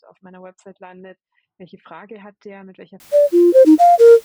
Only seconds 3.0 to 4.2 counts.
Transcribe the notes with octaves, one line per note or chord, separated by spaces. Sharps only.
D5
F4
C5
D#4
F5
A#4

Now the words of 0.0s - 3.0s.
auf meiner Website landet. Welche Frage hat der? Mit welcher